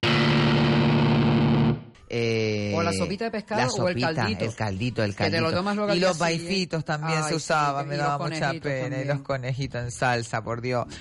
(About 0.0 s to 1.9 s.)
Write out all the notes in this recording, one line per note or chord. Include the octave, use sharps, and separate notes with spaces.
D2 A#2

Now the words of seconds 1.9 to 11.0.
Eh, O la sopita de pescado o el caldito. El caldito, el Que te caldito. lo tomas luego y los baifitos también Ay, se usaban, me daba mucha pena. Y los conejitos en salsa, por Dios.